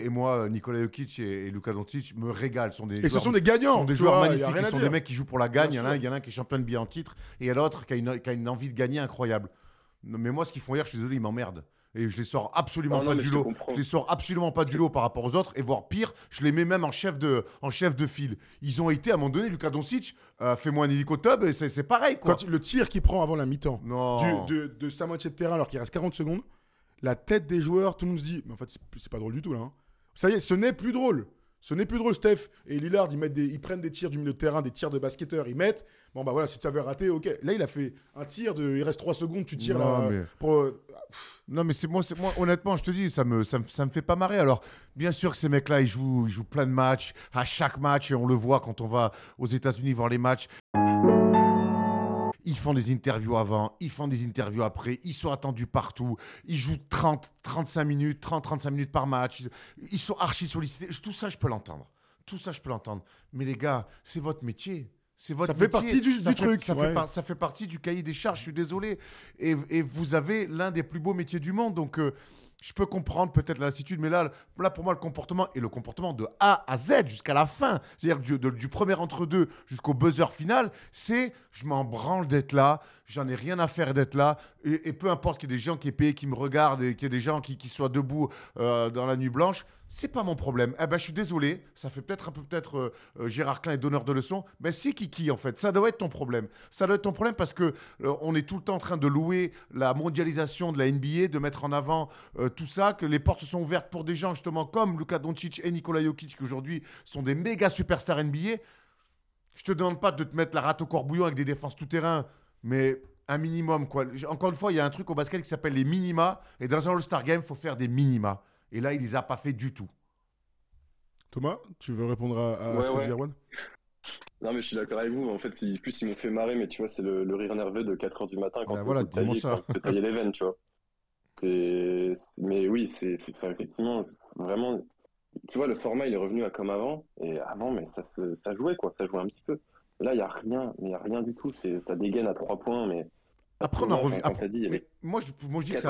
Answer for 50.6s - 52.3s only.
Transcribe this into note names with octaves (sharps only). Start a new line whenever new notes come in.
G#2 G#5
F#3 A3
A5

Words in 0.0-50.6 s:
Et moi, Nicolas Jokic et, et Luka Doncic me régalent. Sont des Et ce sont des gagnants. sont des joueurs vois, magnifiques. à sont des mecs qui jouent pour la gagne. Il y, en a, un- il y en a un qui est champion de bien en titre et il y a l'autre qui, a une- qui a une envie de gagner incroyable. Mais moi, ce qu'ils font hier, je suis désolé, ils m'emmerdent. Et je les sors absolument Non, pas du lot. comprends. Je les sors absolument pas du lot par rapport aux autres. Et voire pire, je les mets même en chef de, en chef de file. Ils ont été à un moment donné, Lucas Doncic, euh, fais-moi un hélicotub et c'est c'est pareil. Quoi. Quand le tir qu'il prend avant la mi-temps de, de sa moitié de terrain alors qu'il reste 40 secondes, la tête des joueurs, tout le monde se dit, mais en fait, c'est- c'est pas drôle du tout là. hein. Ça y est, ce n'est plus drôle. Ce n'est plus drôle, Steph et Lillard, ils, mettent des, ils prennent des tirs du milieu de terrain, des tirs de basketteurs, ils mettent. Bon, bah voilà, si tu avais raté, ok. Là, il a fait un tir de. Il reste 3 secondes, tu tires Non, là. mais- Pour, euh, Non, mais c'est moi, moi, honnêtement, je te dis, ça me, ça me, ça me fait pas marrer. Alors, bien sûr que ces mecs-là, ils jouent, ils jouent plein de matchs. À chaque match, et on le voit quand on va aux États-Unis voir les matchs,